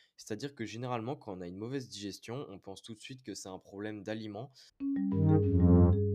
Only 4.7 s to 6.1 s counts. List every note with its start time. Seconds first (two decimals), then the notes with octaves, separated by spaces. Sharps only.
4.80 C#4
4.96 G3
5.12 G2 D#3
5.29 G#4
5.44 F2 C#4
5.60 G3
5.76 G2
5.93 G#4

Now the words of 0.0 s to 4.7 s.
C'est-à-dire que généralement, quand on a une mauvaise digestion, on pense tout de suite que c'est un problème d'aliments,